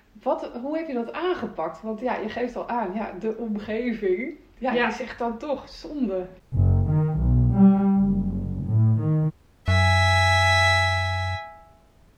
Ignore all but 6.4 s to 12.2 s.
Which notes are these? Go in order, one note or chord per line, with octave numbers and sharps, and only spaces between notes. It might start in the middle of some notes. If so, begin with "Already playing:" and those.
F#1
D#3
B1
G3
F#1
A2
D#3
F#2 E5 G#5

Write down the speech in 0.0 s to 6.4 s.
Wat, hoe heb je dat aangepakt? Want ja, je geeft al aan, ja, de omgeving. Ja, Ja. die zegt dan toch zonde.